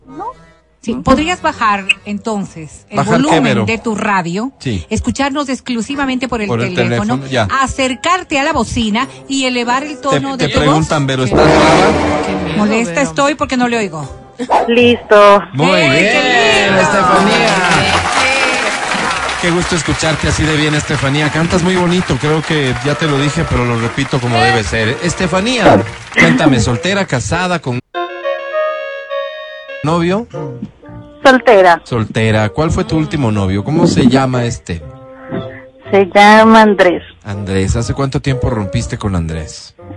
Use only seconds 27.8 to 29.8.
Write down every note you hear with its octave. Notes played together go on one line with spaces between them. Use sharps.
F4 C5
C#5
C#5 D#5
C#5
D#5
C#5 D#5
C#5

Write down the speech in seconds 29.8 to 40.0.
novio? Soltera. Soltera. ¿Cuál fue tu último novio? ¿Cómo se llama este? Se llama Andrés. Andrés. ¿Hace cuánto tiempo rompiste con Andrés?